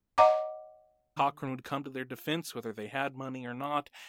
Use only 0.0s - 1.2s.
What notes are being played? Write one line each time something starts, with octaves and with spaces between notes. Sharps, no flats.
C#5 D#5 F#5 A#5 D6